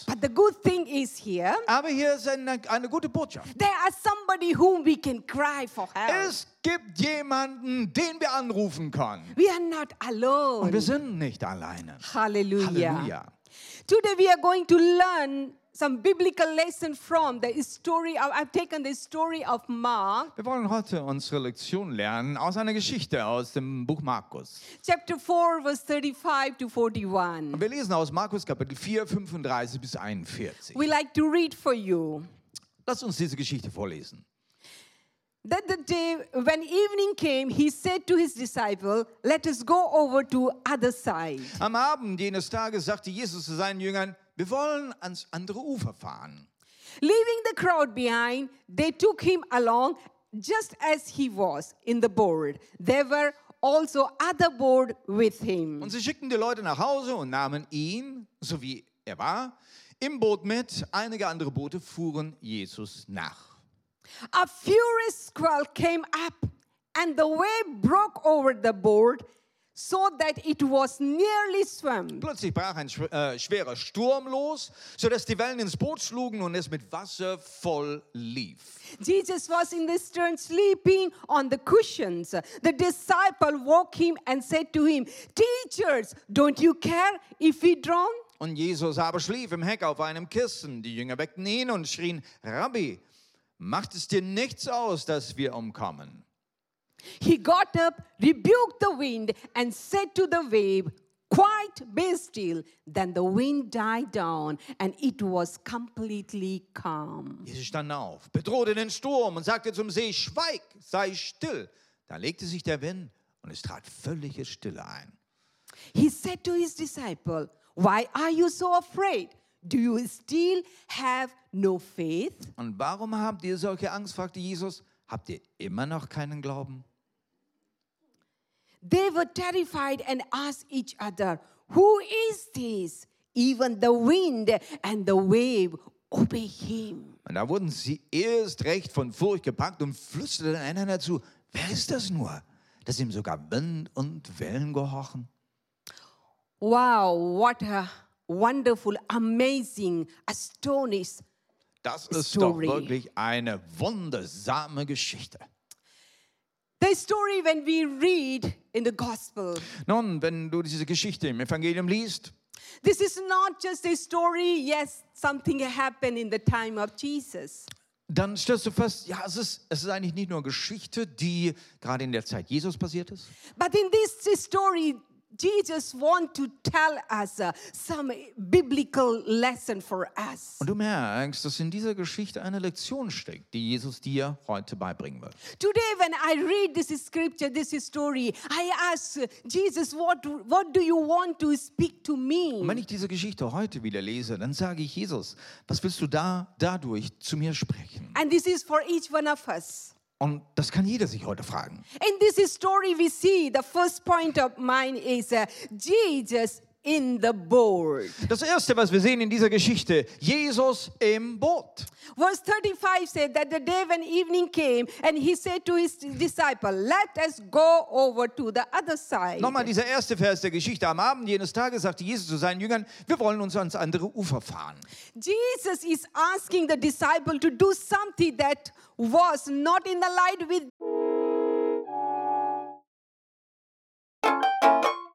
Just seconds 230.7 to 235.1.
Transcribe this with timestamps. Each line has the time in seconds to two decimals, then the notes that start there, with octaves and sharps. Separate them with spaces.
230.83 C4 E4 G#4 A#4
231.85 C#3 D4 F#4 F#5 G#5
234.24 C#4 F4 A4
234.43 G5
234.62 A#3 C#4 E4 F4
234.83 F4 D5 C#6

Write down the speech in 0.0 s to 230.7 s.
But the good thing is here, Aber hier ist eine, eine gute Botschaft. there are somebody whom we can cry for help. Es gibt jemanden, den wir anrufen können. We are not Und wir alone. sind nicht alleine. Hallelujah. Halleluja. Today we are going to learn some biblical lesson from the story of, I've taken the story of Mark, Wir wollen heute unsere Lektion lernen aus einer Geschichte aus dem Buch Markus. chapter 4, verse 35 to 41. Und wir lesen aus Markus Kapitel 4, 35 bis 41. We like to read for you. Lass uns diese Geschichte vorlesen. Then the day when evening came, he said to his disciple, Let us go over to other side. Am Abend jenes Tages sagte Jesus zu seinen Jüngern, wir wollen ans andere Ufer fahren. Leaving the crowd behind, they took him along just as he was in the boat. There were also other boat with him. Und sie schickten die Leute nach Hause und nahmen ihn, so wie er war, im Boot mit. Einige andere Boote fuhren Jesus nach. A furious squall came up, and the wave broke over the boat so that it was nearly swamped. Plötzlich brach ein äh, schwerer Sturm los, sodass die Wellen ins Boot schlugen und es mit Wasser voll lief. Jesus was in the stern sleeping on the cushions. The disciple woke him and said to him, Teachers, don't you care if we drown? Und Jesus aber schlief im Heck auf einem Kissen. Die Jünger weckten ihn und schrien, Rabbi, macht es dir nichts aus, dass wir umkommen? He got up, rebuked the wind, and said to the wave, Quiet, be still. Then the wind died down, and it was completely calm. Jesus stand auf, bedrohte den Sturm und sagte zum See, schweig, sei still. Da legte sich der Wind und es trat völlige Stille ein. He said to his disciple, Why are you so afraid? Do you still have no faith? Und warum habt ihr solche Angst, fragte Jesus. Habt ihr immer noch keinen Glauben? They were terrified and asked each other, Who is this? Even the wind and the wave obey him. Und da wurden sie erst recht von Furcht gepackt und flüsterten einander zu, wer ist das nur, dass ihm sogar Wind und Wellen gehorchen? Wow, what a wonderful, amazing, astonished. Das ist Story. doch wirklich eine wundersame Geschichte. The story when we read in the gospel, Nun, wenn du diese Geschichte im Evangelium liest, this is not just a story, yes, something happened in the time of Jesus. dann stellst du fest, ja, es ist, es ist eigentlich nicht nur Geschichte, die gerade in der Zeit Jesus passiert ist, But in this story, Jesus want to tell us uh, some biblical lesson for us. Und du merkst, dass in dieser Geschichte eine Lektion steckt, die Jesus dir heute beibringen wird. Today, when I read this scripture, this story, I ask Jesus, what, what do you want to speak to Und me? wenn ich diese Geschichte heute wieder lese, dann sage ich, Jesus, was willst du da dadurch zu mir sprechen? And this is for each one of us. Und das kann jeder sich heute fragen. In this story, we see the first point of mine is uh, Jesus in the boat. Das erste, was wir sehen in dieser Geschichte, Jesus im Boot. Verse 35 said that the day when evening came, and he said to his disciple, Let us go over to the other side. Nochmal dieser erste Vers der Geschichte. Am Abend jenes Tages sagte Jesus zu seinen Jüngern, wir wollen uns ans andere Ufer fahren. Jesus is asking the disciple to do something that was not in the light with